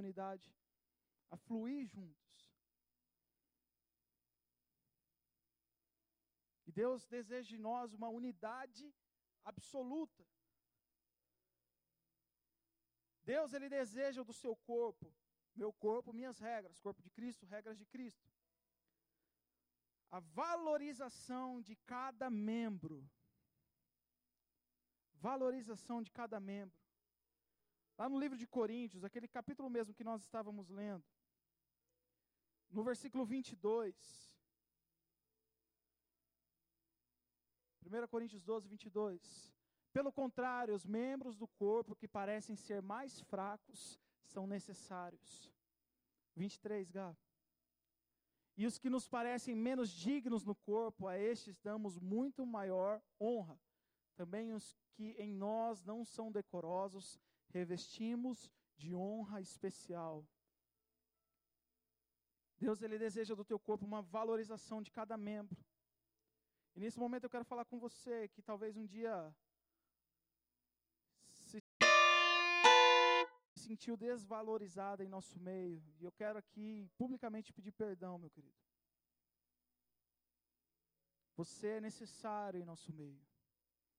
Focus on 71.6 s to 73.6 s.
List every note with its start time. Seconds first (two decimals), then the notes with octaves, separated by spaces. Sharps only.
71.82 F4 D5 D#5
72.64 B4 A5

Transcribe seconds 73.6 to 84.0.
sentiu desvalorizada em nosso meio. E eu quero aqui publicamente pedir perdão, meu querido. Você é necessário em nosso meio.